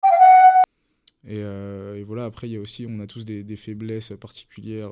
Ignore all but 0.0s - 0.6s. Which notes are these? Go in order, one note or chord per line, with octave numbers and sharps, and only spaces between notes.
G5
F5
F#5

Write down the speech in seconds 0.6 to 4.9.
Et, euh, et voilà, après, il y a aussi, on a tous des, faiblesses particulières,